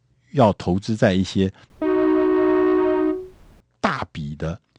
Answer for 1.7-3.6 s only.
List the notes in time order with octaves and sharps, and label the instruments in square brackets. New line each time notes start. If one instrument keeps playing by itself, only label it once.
[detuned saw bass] D#4 [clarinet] F#4